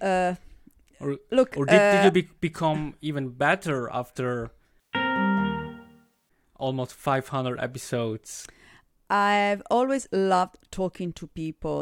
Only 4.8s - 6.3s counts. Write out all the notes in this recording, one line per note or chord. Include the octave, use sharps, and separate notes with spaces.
C4 A#4
G3
D#2